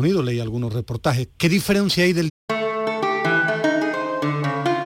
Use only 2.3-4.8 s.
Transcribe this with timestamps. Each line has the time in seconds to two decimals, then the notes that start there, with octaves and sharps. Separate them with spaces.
2.49 A3
2.87 A4
3.02 G4
3.25 E3
3.48 A3
3.64 D#4
3.81 G#4
3.94 C5
4.22 D3
4.44 C#3
4.66 F4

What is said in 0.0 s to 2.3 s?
Unido, leí algunos reportajes. ¿Qué diferencia hay del